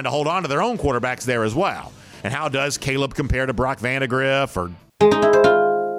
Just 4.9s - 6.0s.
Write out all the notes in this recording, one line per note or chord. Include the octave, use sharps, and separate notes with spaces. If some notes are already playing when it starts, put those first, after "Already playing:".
G#3
D#4
E4
C5
F4